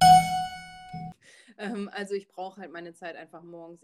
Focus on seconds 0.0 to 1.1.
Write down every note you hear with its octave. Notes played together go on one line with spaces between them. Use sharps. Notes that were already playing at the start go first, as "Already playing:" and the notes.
F#5